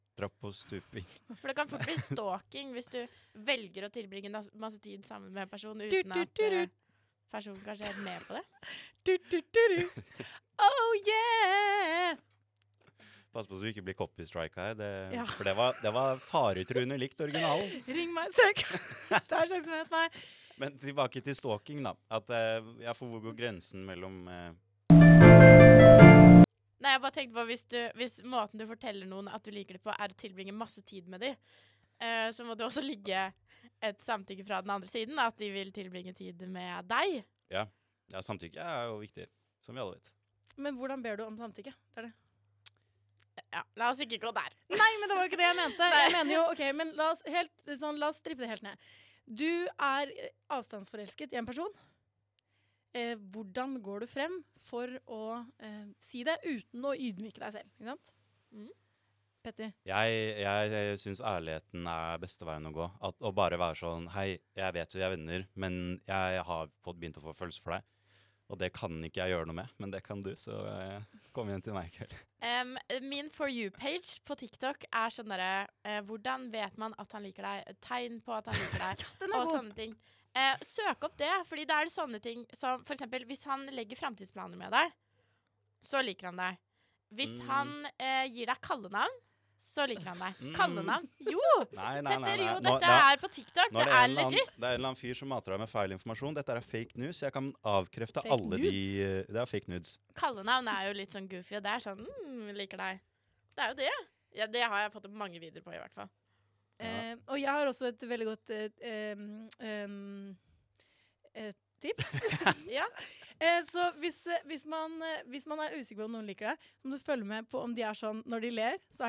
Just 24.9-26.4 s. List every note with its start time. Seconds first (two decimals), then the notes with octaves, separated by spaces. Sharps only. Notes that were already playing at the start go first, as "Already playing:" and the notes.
Already playing: E3 A#3 D4 E5
25.01 D5
25.20 A#2 A3 D4 F4 C5
25.40 C5
25.60 D5
25.79 E5
25.98 D3 F3 A#3 D4 F4 F5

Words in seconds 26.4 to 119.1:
Nei, jeg bare tenkte på hvis, du, hvis måten du forteller noen at du liker dem på, er å tilbringe masse tid med dem, eh, så må det også ligge et samtykke fra den andre siden, at de vil tilbringe tid med deg. Ja, samtykke er jo viktig, som vi alle vet. Men hvordan ber du om samtykke? Det er det. Ja, La oss ikke gå der. Nei, men det var jo ikke det jeg mente. Jeg mener jo, ok, men La oss, helt, sånn, la oss strippe det helt ned. Du er eh, avstandsforelsket i en person. Eh, hvordan går du frem for å eh, si det uten å ydmyke deg selv? Ikke sant? Mm. Petter? Jeg, jeg, jeg syns ærligheten er beste veien å gå. At, å bare være sånn Hei, jeg vet vi er venner, men jeg har fått begynt å få følelser for deg. Og det kan ikke jeg gjøre noe med, men det kan du, så eh, kom igjen til meg i kveld. Um, min For you-page på TikTok er sånn derre eh, Hvordan vet man at han liker deg? Tegn på at han liker deg. Den er og god. sånne ting. Eh, søk opp det, fordi da er det sånne ting som for eksempel hvis han legger framtidsplaner med deg, så liker han deg. Hvis Mm. han eh, gir deg kallenavn, så liker han deg. Mm. Kallenavn? Jo! Nei, nei, nei. Petter, nei. jo, Nå- dette da- er på TikTok. Det, Det er er en annen- legit. Det er en eller annen fyr som mater deg med feil informasjon. Dette er fake news. Jeg kan avkrefte Fake alle de nudes? de Det er fake nudes. Kallenavn er jo litt sånn goofy, og det er sånn mm, liker deg. Det er jo det. Ja, det har jeg fått mange videoer på, i hvert fall. Eh, og jeg har også et veldig godt eh, um, em, eh, tips. Ja. Eh, så hvis, eh, hvis, man, eh, hvis man er usikker på om noen liker deg, så må du følge med på om de er sånn Når de ler, så